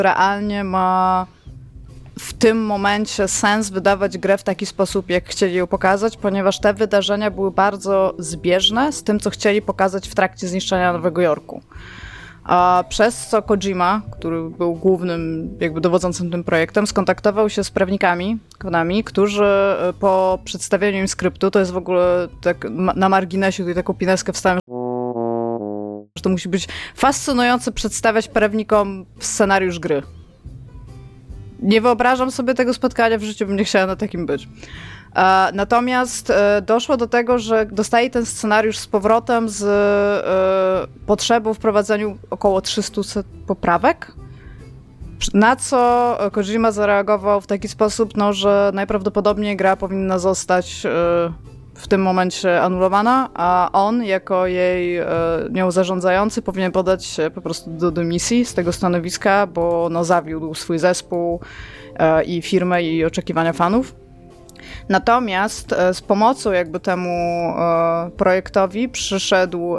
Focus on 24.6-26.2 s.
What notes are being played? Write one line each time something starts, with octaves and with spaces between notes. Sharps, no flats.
B2
A#2
G#2